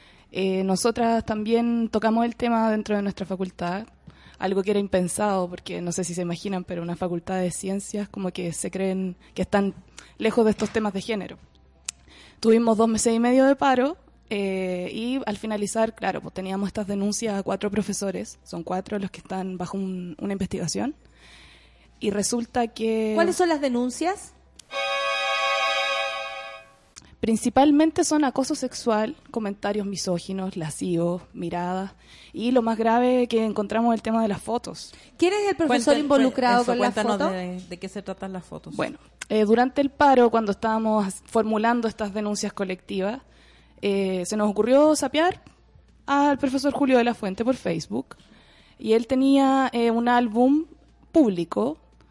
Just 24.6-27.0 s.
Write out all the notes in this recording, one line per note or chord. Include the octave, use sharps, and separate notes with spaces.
C#5 E5 G5 C#6 D#6